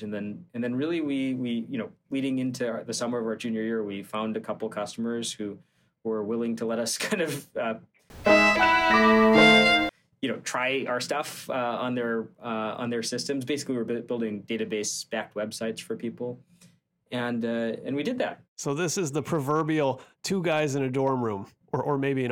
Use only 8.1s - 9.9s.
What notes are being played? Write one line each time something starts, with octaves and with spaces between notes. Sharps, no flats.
G#3 D#4 E5
E4 F#5 F#6 E7
A3 D6 A#6
D#3 C5 F5